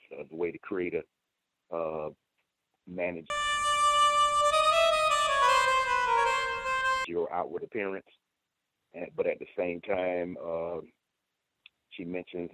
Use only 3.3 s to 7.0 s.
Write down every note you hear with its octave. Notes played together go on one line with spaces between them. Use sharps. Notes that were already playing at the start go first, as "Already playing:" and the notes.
Already playing: D5
D5
D#5
D#5
E5
D#5
D5
C#5
B4
C5
C5
B4
A#4
C#5
C5
C5
C5